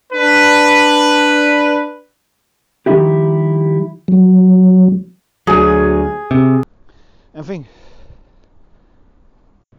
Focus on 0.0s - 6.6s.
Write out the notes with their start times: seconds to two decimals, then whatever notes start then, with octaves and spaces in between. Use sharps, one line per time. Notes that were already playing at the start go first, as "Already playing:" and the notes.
0.13 D4 B4
2.86 D#3 F3 G3 D#4 E4 G4
4.08 F#3
5.47 D2 F#3 G#4
6.31 C3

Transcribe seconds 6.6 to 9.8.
En fin,